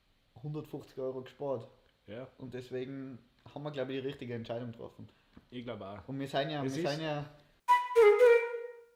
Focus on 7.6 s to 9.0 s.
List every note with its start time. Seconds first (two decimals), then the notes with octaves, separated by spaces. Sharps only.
7.69 B5
7.96 A#4
8.02 G#4
8.19 B4
8.27 A#4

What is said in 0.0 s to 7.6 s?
150 Euro gespart Ja, und deswegen haben wir, glaube ich, die richtige Entscheidung getroffen. ich glaube auch. Und wir sind ja, wir Es sind ja